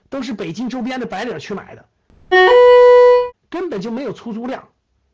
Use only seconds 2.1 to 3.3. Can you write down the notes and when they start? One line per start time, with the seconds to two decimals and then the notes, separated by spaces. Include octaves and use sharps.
2.32 F#4
2.48 B4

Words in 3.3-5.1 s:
根本就没有出租量，